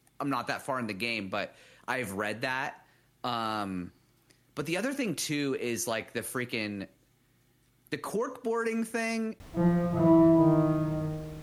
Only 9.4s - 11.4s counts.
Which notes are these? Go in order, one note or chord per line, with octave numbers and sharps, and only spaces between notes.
F3
E3
D#3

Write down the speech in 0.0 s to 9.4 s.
I'm not that far in the game, but I've read that. Um, but the other thing too is like the freaking the cork boarding thing